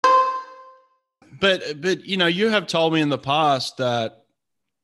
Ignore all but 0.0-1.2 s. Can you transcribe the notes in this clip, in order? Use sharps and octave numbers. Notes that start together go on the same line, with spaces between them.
C5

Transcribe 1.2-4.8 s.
but but you know you have told me in the past that